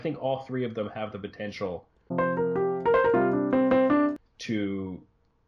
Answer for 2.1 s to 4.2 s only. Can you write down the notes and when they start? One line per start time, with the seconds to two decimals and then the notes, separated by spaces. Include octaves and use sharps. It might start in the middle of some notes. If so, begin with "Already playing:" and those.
Already playing: C3 F3
2.18 C5
2.37 A#4
2.56 G4
2.86 A#4
2.94 C5
3.04 A#4
3.14 C3 G3 F4
3.33 D4
3.53 C4
3.71 C4
3.90 D4